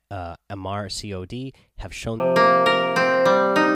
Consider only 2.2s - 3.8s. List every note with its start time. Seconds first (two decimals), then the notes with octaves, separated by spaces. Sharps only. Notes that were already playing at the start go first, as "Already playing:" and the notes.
Already playing: C3 F3
2.36 A#3
2.66 A#4
2.96 C4
3.25 G3
3.56 D#4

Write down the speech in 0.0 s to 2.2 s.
uh, Amar COD have shown